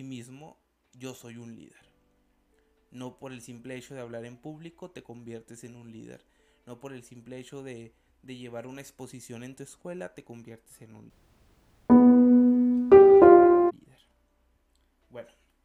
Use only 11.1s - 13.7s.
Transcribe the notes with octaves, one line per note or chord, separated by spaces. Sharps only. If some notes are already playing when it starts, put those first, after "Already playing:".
B3
G4
F4